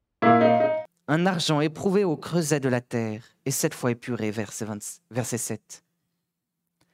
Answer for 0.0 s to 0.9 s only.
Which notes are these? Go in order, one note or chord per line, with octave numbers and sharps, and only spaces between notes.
A#2 A#3 E4
D#4
D#4